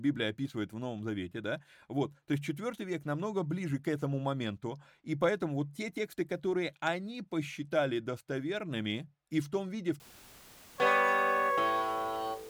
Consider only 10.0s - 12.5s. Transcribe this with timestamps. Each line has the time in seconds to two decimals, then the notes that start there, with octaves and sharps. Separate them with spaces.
10.80 G3 B3 C#5
11.58 A2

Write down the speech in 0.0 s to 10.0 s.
Библия описывает в Новом Завете, да, вот, то есть IV век намного ближе к этому моменту, и поэтому вот те тексты, которые они посчитали достоверными, и в том виде, в